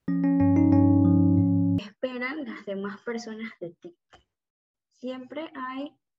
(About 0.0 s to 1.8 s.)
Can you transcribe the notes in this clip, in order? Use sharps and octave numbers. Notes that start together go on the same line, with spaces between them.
F3 C#4
C#4
G2 C#4
D#4
G2 C#4
F3
G#2